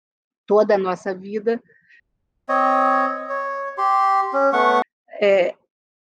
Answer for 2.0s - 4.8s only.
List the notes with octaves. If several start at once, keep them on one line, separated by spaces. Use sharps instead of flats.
C4 C#5 D#5
C#5
G4 C6
C#4
A3 B3 F#5 C#6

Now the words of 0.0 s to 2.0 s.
Toda a nossa vida,